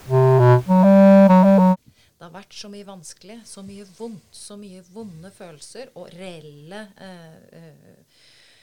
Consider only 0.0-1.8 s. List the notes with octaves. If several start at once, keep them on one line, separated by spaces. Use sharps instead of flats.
C3
B2
F#3
G3
F#3
G3
F#3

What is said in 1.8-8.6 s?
det har vært så mye vanskelig, så mye vondt, så mye vonde følelser og reelle øh, øh,